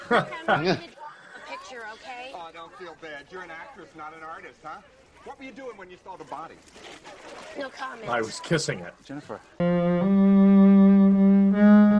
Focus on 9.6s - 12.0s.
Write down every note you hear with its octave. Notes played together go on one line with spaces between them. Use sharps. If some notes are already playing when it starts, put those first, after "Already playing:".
Already playing: F3
G3
G3
G#3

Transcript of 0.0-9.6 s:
a picture, okay? Oh, don't feel bad. You're an actress, not an artist, huh? What were you doing when you saw the body? No comment. I was kissing it. Jennifer,